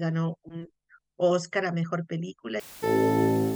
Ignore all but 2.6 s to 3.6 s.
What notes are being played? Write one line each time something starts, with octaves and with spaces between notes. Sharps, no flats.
A1 A4